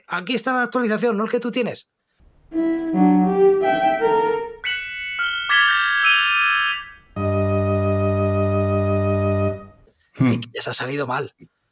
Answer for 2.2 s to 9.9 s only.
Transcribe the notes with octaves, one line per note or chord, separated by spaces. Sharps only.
E4
F#3 D4
G4
E5 G5
A4 A#4
F#6 B6 C#7 E7 F#7
F6 G7
D6 G#6 A6 B6 F7 G7
G6 A#6
E6 D#7 F7 G7
G2 D#5